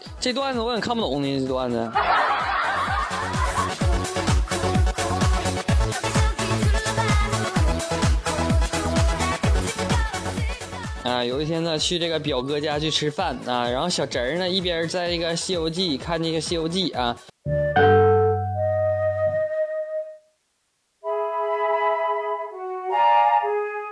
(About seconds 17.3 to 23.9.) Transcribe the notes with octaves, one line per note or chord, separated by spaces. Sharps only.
D2 D5
G2 A4 F#5 G6
D#5
G#4 E5 B5
F#4
D5 F5 G#5 A#5
G#4